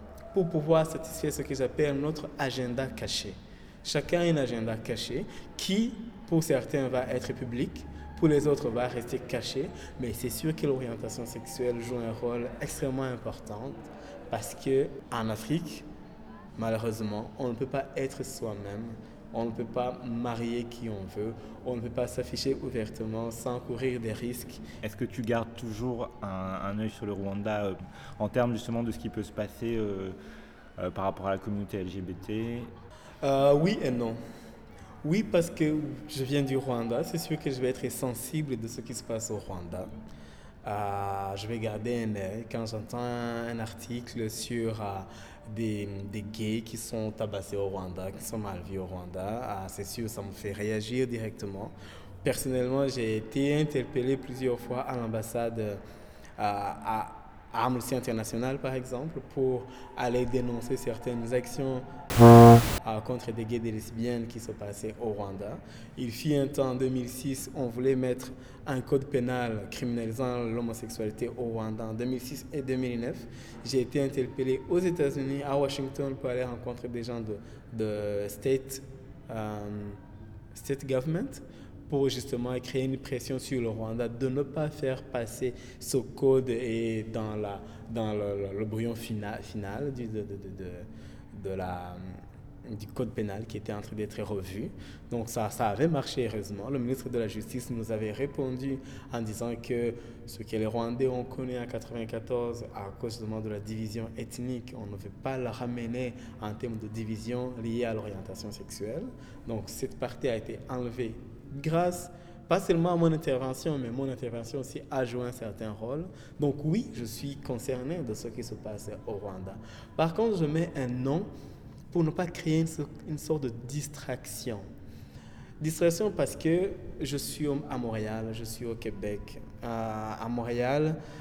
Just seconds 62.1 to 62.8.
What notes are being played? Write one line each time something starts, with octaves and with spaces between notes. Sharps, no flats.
A#2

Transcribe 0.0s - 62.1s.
pour pouvoir satisfaire ce que j'appelle notre agenda caché. Chacun a un agenda caché qui, pour certains, va être public, pour les autres, va rester caché, mais c'est sûr que l'orientation sexuelle joue un rôle extrêmement important parce que en Afrique, malheureusement, on ne peut pas être soi-même. On ne peut pas marier qui on veut. On ne peut pas s'afficher ouvertement sans courir des risques. Est-ce que tu gardes toujours un, œil sur le Rwanda euh, en termes justement de ce qui peut se passer euh, euh, par rapport à la communauté LGBT Oui et non. Oui, parce que je viens du Rwanda. C'est sûr que je vais être sensible de ce qui se passe au Rwanda. Euh, je vais garder un œil quand j'entends un article sur euh, des, gays qui sont tabassés au Rwanda, qui sont mal vus au Rwanda. Euh, c'est sûr, ça me fait réagir directement. Personnellement, j'ai été interpellé plusieurs fois à l'ambassade à Amnesty International, par exemple, pour aller dénoncer certaines actions